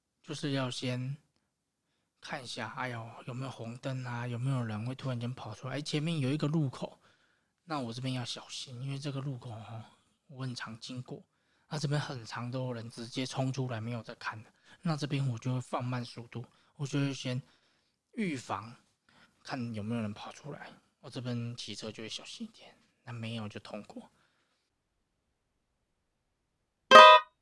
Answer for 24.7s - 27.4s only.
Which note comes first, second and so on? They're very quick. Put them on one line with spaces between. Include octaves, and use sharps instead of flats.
C5 D#5 B4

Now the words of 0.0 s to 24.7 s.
就是要先看一下，哎呦，有没有红灯啊？有没有人会突然间跑出来？哎，前面有一个路口，那我这边要小心，因为这个路口哈，我很常经过。那这边很长，都有人直接冲出来，没有在看的。那这边我就会放慢速度，我就会先预防，看有没有人跑出来。我这边骑车就会小心一点，那没有就通过。